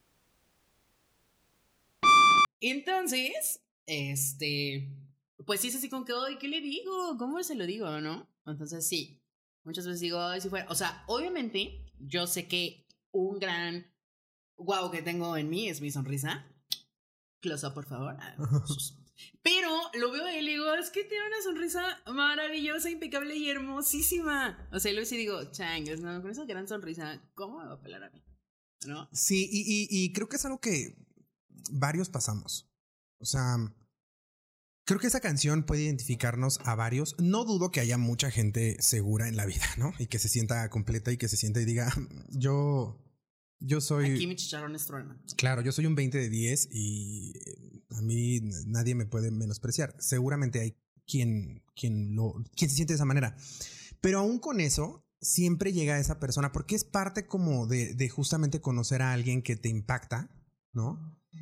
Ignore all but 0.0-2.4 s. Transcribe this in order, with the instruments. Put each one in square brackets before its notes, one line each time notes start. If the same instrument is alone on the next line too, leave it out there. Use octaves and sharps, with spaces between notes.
[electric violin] D6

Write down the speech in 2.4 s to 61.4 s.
Entonces, este, pues sí es así como que, ay, ¿qué le digo? ¿Cómo se lo digo, no? Entonces sí, muchas veces digo, ay, si fuera, o sea, obviamente yo sé que un gran wow que tengo en mí es mi sonrisa close por favor. Ah, Pero lo veo y le digo, es que tiene una sonrisa maravillosa, impecable y hermosísima. O sea, luego sí digo, changas, ¿no? Con esa gran sonrisa, ¿cómo me va a pelar a mí? ¿No? Sí, y, y, creo que es algo que varios pasamos. O sea, creo que esa canción puede identificarnos a varios. No dudo que haya mucha gente segura en la vida, ¿no? Y que se sienta completa y que se sienta y diga, yo yo soy. Aquí mi chicharrón es Claro, yo soy un 20 de 10 y a mí nadie me puede menospreciar. Seguramente hay quien, quien, lo, quien se siente de esa manera. Pero aún con eso, siempre llega esa persona porque es parte como de, de justamente conocer a alguien que te impacta, ¿no?